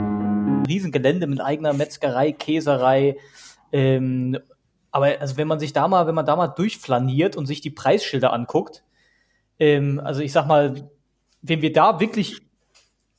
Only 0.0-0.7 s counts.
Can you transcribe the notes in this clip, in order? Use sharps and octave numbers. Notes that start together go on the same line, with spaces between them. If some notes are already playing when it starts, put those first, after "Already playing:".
Already playing: G#2
G#2
C#3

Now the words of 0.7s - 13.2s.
Riesengelände mit eigener Metzgerei, Käserei, ähm, aber also wenn man sich da mal, wenn man da mal durchflaniert und sich die Preisschilder anguckt, ähm, also ich sag mal, wenn wir da wirklich